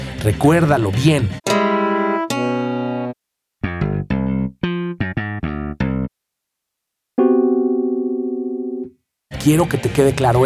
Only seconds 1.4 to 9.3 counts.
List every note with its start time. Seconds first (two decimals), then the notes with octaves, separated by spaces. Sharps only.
1.47 G3 G#3 E4
2.30 B2 C#4
3.63 F2
3.81 G1
4.10 C2
4.63 F3
5.00 F#2
5.17 G#2
5.43 D2
5.80 C2
7.18 B3 C4 F#4 G4